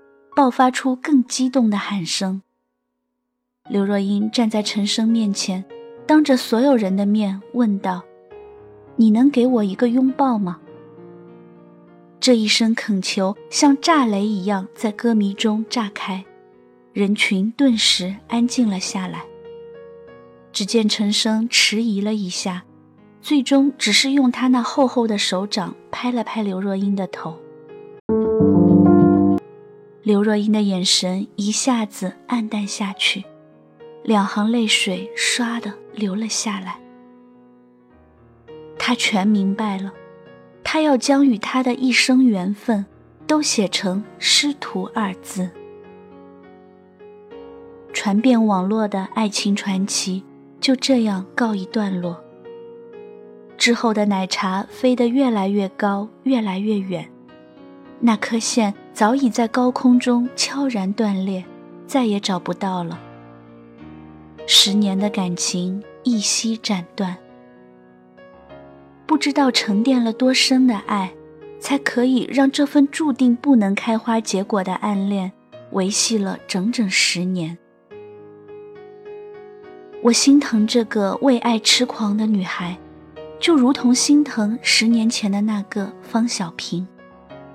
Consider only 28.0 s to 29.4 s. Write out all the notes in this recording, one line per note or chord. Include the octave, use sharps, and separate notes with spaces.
A3
A3
G2
F3
G2
F4
G2
F4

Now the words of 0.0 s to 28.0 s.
爆发出更激动的喊声。刘若英站在陈升面前，当着所有人的面问道：“你能给我一个拥抱吗？”这一声恳求像炸雷一样在歌迷中炸开，人群顿时安静了下来。只见陈升迟疑了一下。最终只是用他那厚厚的手掌拍了拍刘若英的头。